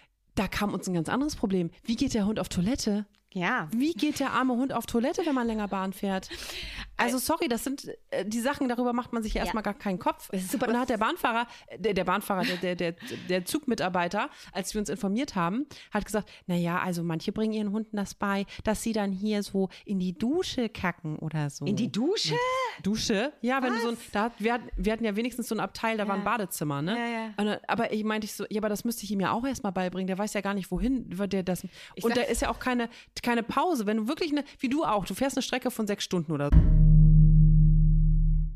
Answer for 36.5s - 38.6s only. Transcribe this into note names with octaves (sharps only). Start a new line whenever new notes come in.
D1 D#3